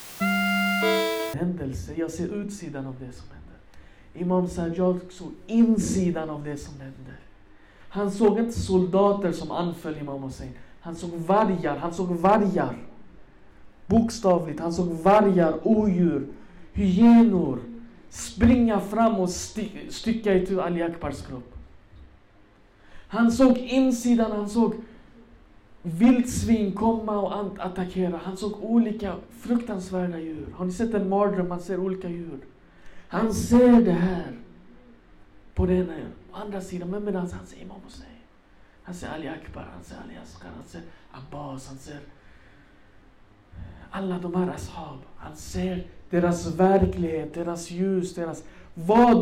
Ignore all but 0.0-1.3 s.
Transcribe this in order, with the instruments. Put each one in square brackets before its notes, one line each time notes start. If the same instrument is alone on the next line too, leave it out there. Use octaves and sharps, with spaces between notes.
[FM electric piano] G3 [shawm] F5
[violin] E4 [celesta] A4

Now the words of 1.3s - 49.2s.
händelse, jag ser utsidan av det som händer. Imam Sajjad såg insidan av det som hände. Han såg inte soldater som anföll Imam Hussein. Han såg vargar, han såg vargar. Bokstavligt, han såg vargar, odjur, hyenor springa fram och sti stycka itu Ali Akbars kropp. Han såg insidan, han såg vildsvin komma och attackera. Han såg olika fruktansvärda djur. Har ni sett en mardröm? Man ser olika djur. Han ser det här. På den andra sidan, men medan han ser Imam Hussein. Han ser Ali Akbar, han ser Ali Asghar, han ser Abbas, han ser alla de här ashab. Han ser deras verklighet, deras ljus, deras vad